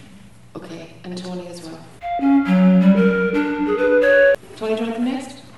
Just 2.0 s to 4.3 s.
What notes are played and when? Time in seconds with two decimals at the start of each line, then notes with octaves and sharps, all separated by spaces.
2.02 F5
2.21 C#4
2.46 F#3
2.80 G3
2.96 A#4
3.34 D4
3.66 G#4
3.78 B4
4.01 C#5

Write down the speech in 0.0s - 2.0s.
Okay, and Tony as well.